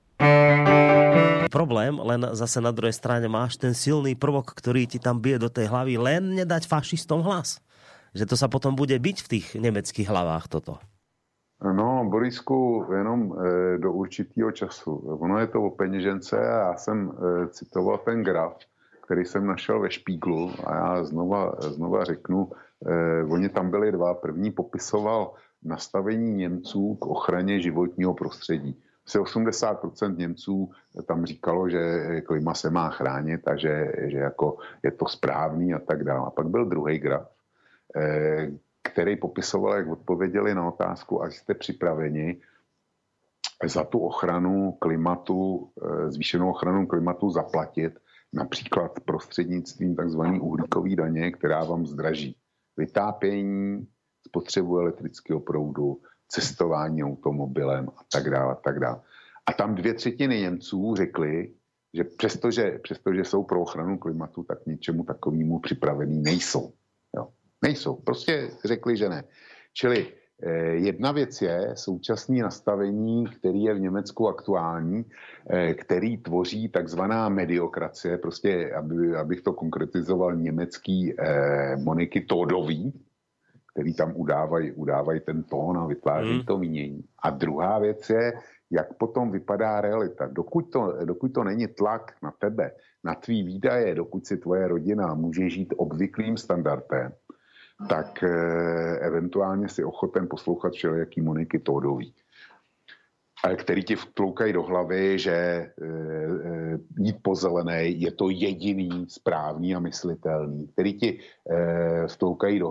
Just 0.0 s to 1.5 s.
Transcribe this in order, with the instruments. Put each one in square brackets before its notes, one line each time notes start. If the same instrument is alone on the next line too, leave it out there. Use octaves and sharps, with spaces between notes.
[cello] D3 [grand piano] D4
[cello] D3 [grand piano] D4 G4
[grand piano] D4 G4
[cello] E3 [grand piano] D4